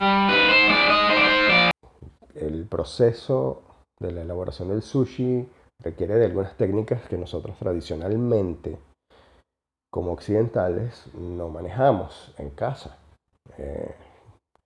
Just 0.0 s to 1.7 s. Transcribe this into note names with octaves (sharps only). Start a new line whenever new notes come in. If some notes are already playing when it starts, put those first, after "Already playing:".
Already playing: G3
G#2 B4
C5
G#3 D5
D#5
G#2 C5
D5
C5
F3 D5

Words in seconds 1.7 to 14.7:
el proceso de la elaboración del sushi requiere de algunas técnicas que nosotros tradicionalmente como occidentales no manejamos en casa. Eh,